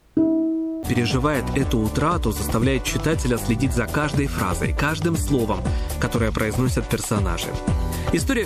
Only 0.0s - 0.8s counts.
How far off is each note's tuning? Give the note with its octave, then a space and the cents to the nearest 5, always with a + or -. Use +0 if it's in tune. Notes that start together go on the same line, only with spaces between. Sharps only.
E4 -35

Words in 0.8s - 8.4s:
переживает эту утрату, заставляет читателя следить за каждой фразой, каждым словом, которое произносят персонажи. История